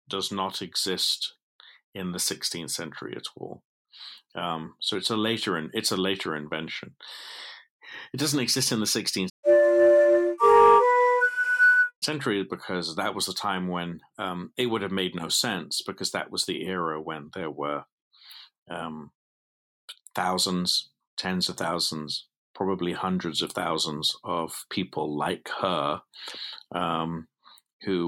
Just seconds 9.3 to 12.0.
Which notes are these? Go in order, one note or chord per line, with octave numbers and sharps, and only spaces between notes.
F4 D5
G#4 A#4 A#5 D6
B4
F#6